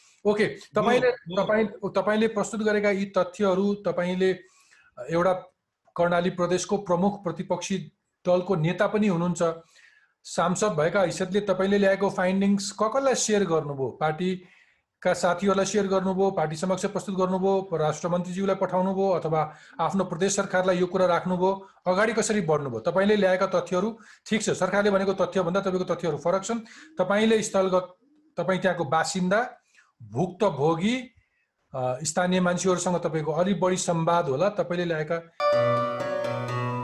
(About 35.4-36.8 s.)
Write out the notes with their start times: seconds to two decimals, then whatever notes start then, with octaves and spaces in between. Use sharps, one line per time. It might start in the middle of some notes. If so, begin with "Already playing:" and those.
Already playing: D5 F#5
35.52 B2
35.77 B2
36.00 F#3
36.24 B2
36.48 B2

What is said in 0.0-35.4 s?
ओके तपाईँले तपाईँ तपाईँले प्रस्तुत गरेका यी तथ्यहरू तपाईँले एउटा कर्णाली प्रदेशको प्रमुख प्रतिपक्षी दलको नेता पनि हुनुहुन्छ। सांसद भएका हैसियतले तपाईँले ल्याएको फाइन्डिङ्स क कसलाई सेयर गर्नुभयो पार्टीका साथीहरूलाई सेयर गर्नुभयो पार्टी समक्ष प्रस्तुत गर्नुभयो राष्ट्र मन्त्रीज्यूलाई पठाउनु भयो अथवा आफ्नो प्रदेश सरकारलाई यो कुरा राख्नुभयो अगाडि कसरी बढ्नुभयो? तपाईँले ल्याएका तथ्यहरू ठिक छ। सरकारले भनेको तथ्यभन्दा तपाईँको तथ्यहरू फरक छन्। तपाईँले स्थलगत तपाईँ त्यहाँको बासिन्दा भुक्तभोगी स्थानीय मान्छेहरूसँग तपाईँको अलिक बढी संवाद होला। तपाईँले ल्याएका